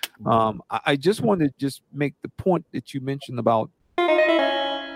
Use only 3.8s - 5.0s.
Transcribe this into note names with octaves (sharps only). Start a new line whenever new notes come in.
F4
D#4
D#5
E4
C#4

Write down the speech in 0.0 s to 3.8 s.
Um, I, I just wanted to just make the point that you mentioned about